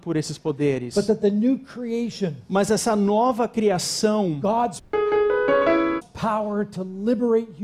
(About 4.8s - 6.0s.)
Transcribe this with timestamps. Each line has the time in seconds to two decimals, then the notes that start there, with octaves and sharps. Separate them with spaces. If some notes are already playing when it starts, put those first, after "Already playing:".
4.93 G#4
5.12 G#4
5.30 B4
5.48 C#4 C#5
5.61 C#5
5.66 E4 E5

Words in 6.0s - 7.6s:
power to liberate